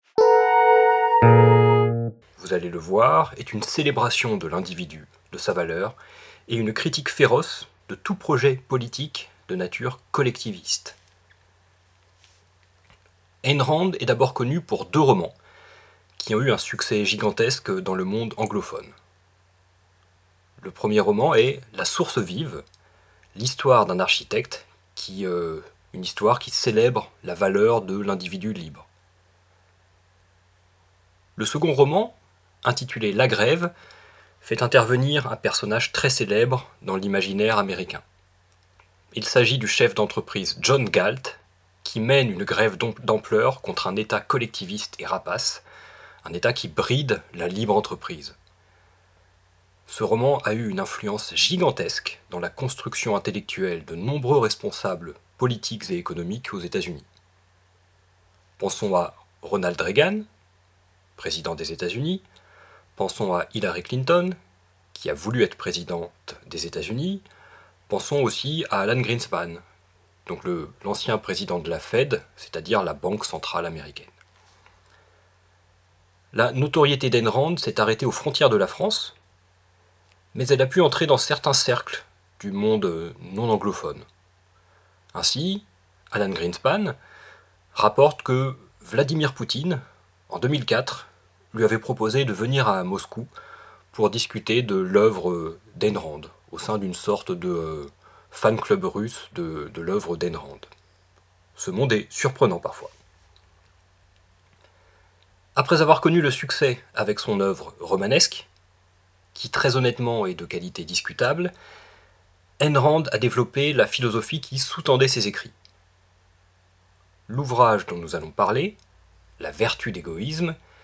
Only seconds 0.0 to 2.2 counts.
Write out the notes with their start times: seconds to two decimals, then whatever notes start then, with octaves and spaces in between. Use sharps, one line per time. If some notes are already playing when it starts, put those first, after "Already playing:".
0.18 A4 B4 F#5 A#5
1.22 A#2 G#4